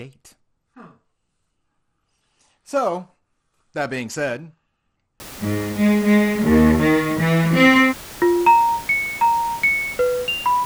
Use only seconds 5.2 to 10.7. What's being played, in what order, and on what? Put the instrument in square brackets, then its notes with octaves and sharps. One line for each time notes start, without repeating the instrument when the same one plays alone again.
[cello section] G#2
G#3
G#3
D#2
D#3
E3
C4
[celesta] F4
A#5
C#7
A#5
C#7
B4
F7
B5